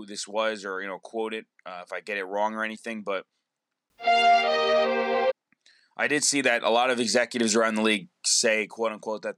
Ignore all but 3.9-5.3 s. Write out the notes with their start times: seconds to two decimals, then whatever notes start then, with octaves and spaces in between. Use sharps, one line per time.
4.04 A#3 G4 F5
4.47 D#5
4.89 C5